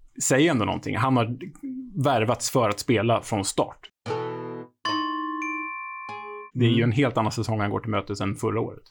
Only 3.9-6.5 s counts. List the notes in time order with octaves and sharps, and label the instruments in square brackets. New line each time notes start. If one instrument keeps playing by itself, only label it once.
[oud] B2 E3 A4
[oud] D#4 E4 [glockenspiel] C6 C#6 A6
[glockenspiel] D7
[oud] G#4